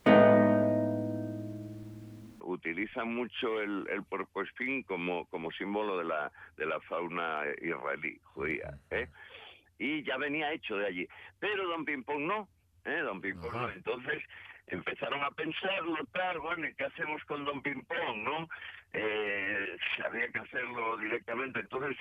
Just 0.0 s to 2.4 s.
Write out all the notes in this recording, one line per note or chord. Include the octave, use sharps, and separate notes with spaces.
A2 G#3 A3 B3 D#4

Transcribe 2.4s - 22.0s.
Utilizan mucho el, el puercoespín como, como símbolo de la, de la fauna israelí, judía. ¿eh? Y ya venía hecho de allí. Pero Don Pimpón no, ¿eh? Don Pimpón no. Entonces empezaron a pensarlo, tal, bueno, ¿y qué hacemos con Don Pimpón, no? Eh, había que hacerlo directamente. Entonces